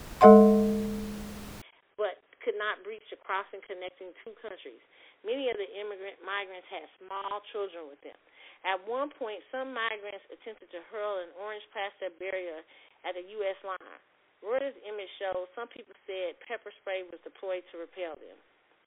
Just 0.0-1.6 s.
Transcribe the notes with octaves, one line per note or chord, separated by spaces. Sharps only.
G#3 A4 D#5 F#5 C6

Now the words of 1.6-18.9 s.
but could not breach the crossing connecting two countries. Many of the immigrant migrants had small children with them. At one point, some migrants attempted to hurl an orange plastic barrier at the U.S. line. Reuters image shows some people said pepper spray was deployed to repel them.